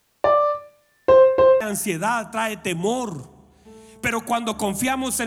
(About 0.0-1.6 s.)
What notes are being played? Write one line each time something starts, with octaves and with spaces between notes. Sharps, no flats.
D5
C5
C5